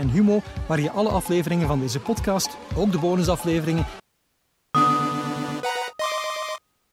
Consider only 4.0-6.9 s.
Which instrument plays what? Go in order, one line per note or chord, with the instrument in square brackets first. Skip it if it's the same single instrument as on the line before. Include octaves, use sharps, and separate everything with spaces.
[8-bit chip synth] D3 B3 D4 [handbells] D#6
[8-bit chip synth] B4 F#5 A#5
D#5 C6 D6